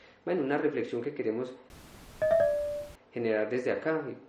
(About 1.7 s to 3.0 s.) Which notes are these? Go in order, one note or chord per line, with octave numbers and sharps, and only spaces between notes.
D#5
E5
D5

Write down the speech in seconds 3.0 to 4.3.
generar desde acá,